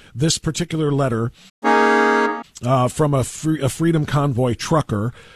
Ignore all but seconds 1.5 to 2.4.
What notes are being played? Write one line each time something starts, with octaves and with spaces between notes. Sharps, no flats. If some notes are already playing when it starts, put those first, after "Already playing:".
A#3 C#4 D#4 G#4 C#5